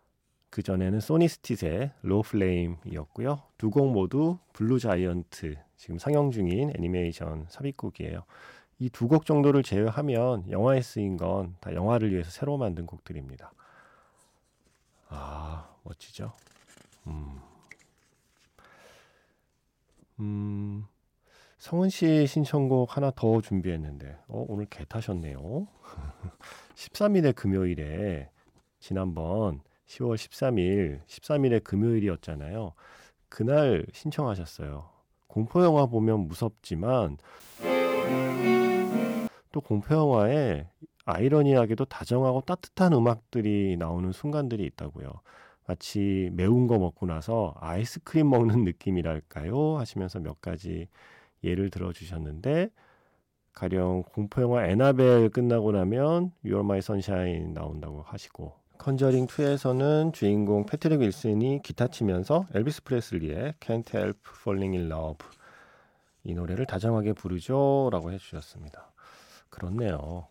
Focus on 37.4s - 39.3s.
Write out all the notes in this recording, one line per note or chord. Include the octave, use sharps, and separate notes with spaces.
F3 C4 G#4 A4 C5 D5
C3 F3 C4
G3 A#3 F#4
D#3 A3 A#3 C4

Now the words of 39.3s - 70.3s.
또 공포 영화에 아이러니하게도 다정하고 따뜻한 음악들이 나오는 순간들이 있다고요. 마치 매운 거 먹고 나서 아이스크림 먹는 느낌이랄까요? 하시면서 몇 가지 예를 들어주셨는데, 가령 공포영화 애나벨 끝나고 나면 You're My Sunshine 나온다고 하시고 컨저링 2에서는 주인공 패트릭 윌슨이 기타 치면서 엘비스 프레슬리의 Can't Help Falling in Love 이 노래를 다정하게 부르죠 라고 해주셨습니다. 그렇네요.